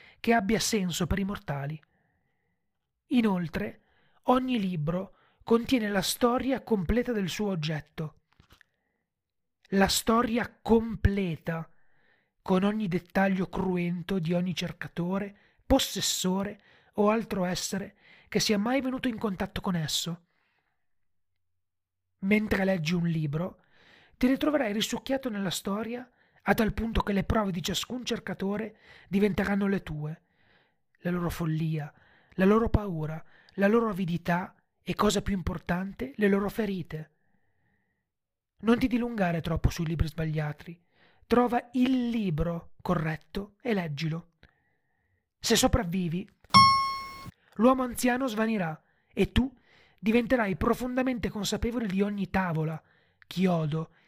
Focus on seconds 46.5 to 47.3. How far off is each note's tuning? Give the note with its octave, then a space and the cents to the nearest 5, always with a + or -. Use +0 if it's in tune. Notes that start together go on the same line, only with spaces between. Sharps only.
C#6 -35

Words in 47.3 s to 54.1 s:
l'uomo anziano svanirà e tu diventerai profondamente consapevole di ogni tavola, chiodo,